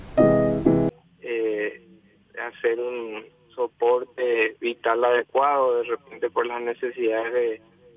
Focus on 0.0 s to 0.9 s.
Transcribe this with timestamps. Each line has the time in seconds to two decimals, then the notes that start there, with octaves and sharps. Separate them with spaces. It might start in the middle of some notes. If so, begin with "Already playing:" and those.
0.17 C3 E3 G#3 D#5
0.65 C3 E3 G#3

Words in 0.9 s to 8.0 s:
eh, hacer un soporte vital adecuado, de repente por las necesidades de,